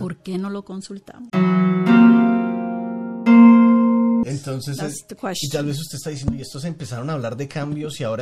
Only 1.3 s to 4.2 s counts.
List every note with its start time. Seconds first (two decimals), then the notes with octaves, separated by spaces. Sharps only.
1.33 E3 F#3
1.86 A#3 C4 F4 G4
3.26 A#3 C5